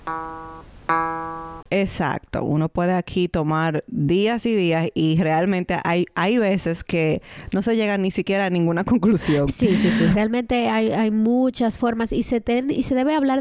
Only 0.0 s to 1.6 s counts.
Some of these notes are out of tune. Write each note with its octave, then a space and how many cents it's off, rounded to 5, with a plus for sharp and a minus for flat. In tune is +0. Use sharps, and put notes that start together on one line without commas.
E3 -35
E3 -15